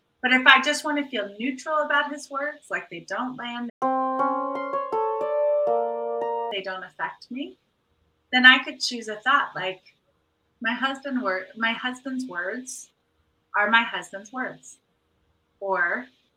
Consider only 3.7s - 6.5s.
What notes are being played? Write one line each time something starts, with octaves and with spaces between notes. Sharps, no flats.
C4
C#4
C6
C#5
A4
D5
A#3
A#5